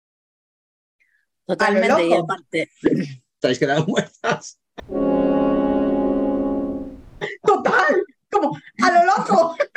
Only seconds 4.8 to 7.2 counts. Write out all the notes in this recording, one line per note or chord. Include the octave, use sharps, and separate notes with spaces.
F2 F3 G#3 C#4 F#4